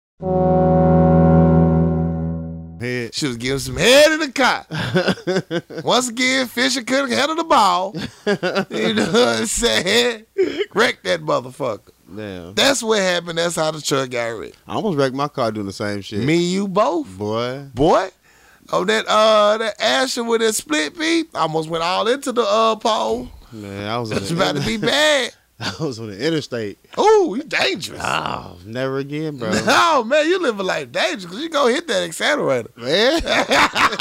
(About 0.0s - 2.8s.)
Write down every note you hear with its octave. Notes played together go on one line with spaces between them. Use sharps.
E2 F#3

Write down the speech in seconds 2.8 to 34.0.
head. She was giving some head in the car. Once again, Fisher couldn't handle the ball. You know what I'm saying? Wrecked that motherfucker. Damn. That's what happened. That's how the truck got wrecked. I almost wrecked my car doing the same shit. Me, you both, Boy. boy. Oh, that uh, that Asher with that split beat almost went all into the uh pole. Man, I was about to be bad. I was on the interstate. Ooh, you dangerous. Oh, never again, bro. Oh man, you living like dangerous because you go hit that accelerator. Man.